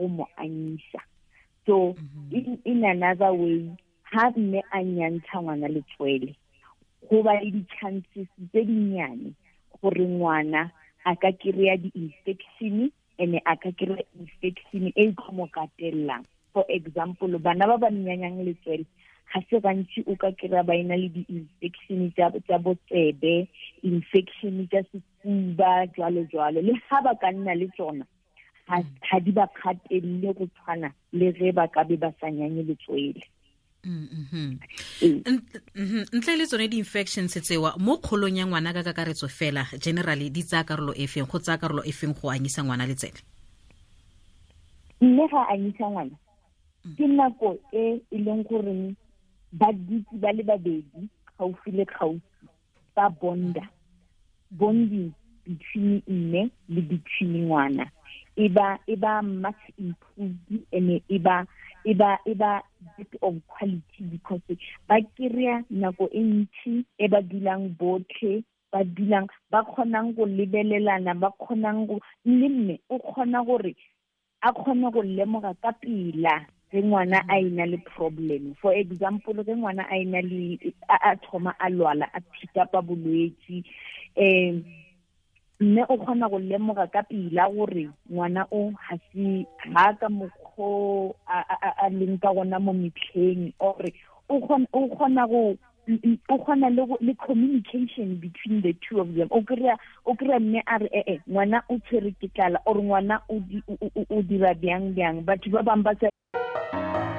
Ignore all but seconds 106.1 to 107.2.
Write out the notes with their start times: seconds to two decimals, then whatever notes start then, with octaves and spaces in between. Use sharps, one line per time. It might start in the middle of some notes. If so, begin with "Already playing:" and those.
106.34 A#4 B4 F#5
106.55 D#5 E5
106.73 F#2 D#4
106.94 A1 E4 D#5 F#5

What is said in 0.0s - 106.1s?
mo anyisa. So mm-hmm. in, in another way ha mme a nyantsha ngwana letswele go ba le di-chances tse dinnyane gore ngwana a ka kry-a di-infection and a ka kry-a infection e tlo mo katelelang for example bana ba ba nnyanyang letswele ga se gantsi o ka kry-a ba ena le di-infection tsa botsebe infection tsa sefuba jwalo jwalo. Le ga ba ka nna le tsona ga di ba kgatelele go tshwana le ge ba ka be ba sa nyanye letswele ntle le tsone di-infections tsewa mo kgolong ya ngwana ka kakaretso fela generally di tsaya karolo e feng? Go tsaya karolo e feng go anyisa ngwana letsele mme ga anyisa ngwana ke nako e e leng goreng ba dutse ba le babedi gaufi le gaufi ba bonda. Bonding between mme le between ngwana. E ba e ba much improved and e ba e ba e ba bit of quality because ba kry-a nako e ntšhi e ba dulang botlhe ba dulang ba kgonang go lebelelana ba kgonang go le mme o kgona gore a kgone go lemoga ka pela ge ngwana a ena le problem. For example ge ngwana a ena le a thoma a lwala a phitapa bolwetse um mme o kgona go lemoga ka pila gore ngwana o ga se ga ka mokgwa a leng ka gona mo metlheng ore o kgona go o kgona le communication between the two of them. O kry-a mme a re ee ngwana o tshwere ke tlala or ngwana o dira bjang bjang. Batho ba bangwe ba sa